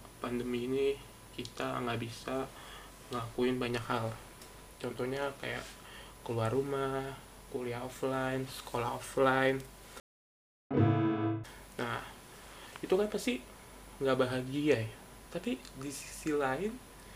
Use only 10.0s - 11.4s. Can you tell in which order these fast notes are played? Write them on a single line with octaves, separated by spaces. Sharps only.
C#3 B3 A2 A#3